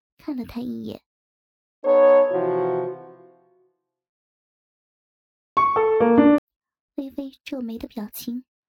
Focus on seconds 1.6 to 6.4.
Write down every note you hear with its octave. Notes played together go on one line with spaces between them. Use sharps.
B3 D#4 A4 C#5
C3 E3 F3 E4 F#4
C#6
A4
A#3
D4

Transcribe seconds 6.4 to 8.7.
微微皱眉的表情，